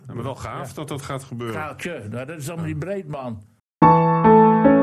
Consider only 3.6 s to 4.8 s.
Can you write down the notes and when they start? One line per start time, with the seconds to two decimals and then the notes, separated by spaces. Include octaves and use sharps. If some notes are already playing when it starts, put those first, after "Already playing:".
3.82 E3 A5 C#6
4.24 A3
4.64 C#4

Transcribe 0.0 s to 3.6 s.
Maar wel gaaf dat dat gaat gebeuren. Kaaltje, nou, dat is allemaal niet breed, man.